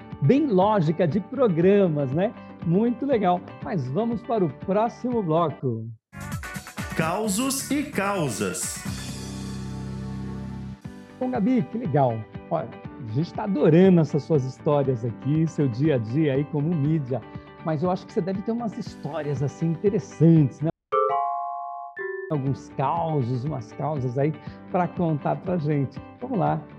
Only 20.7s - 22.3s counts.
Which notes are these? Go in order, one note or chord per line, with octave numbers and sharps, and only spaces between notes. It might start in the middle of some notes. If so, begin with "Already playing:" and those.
G#4 A4 C5 D6 E6
F5 G#5 C6 C#6
F#4 G4 A6